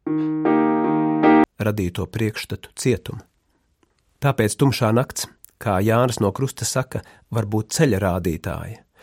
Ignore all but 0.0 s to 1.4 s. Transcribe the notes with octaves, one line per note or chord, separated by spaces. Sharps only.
D#3
A#3 D#4 G4
D#3
A#3 D#4 G4